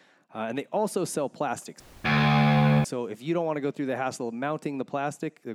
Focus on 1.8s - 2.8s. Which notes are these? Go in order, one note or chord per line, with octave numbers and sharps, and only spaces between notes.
D2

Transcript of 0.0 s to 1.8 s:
Uh, and they also sell plastic.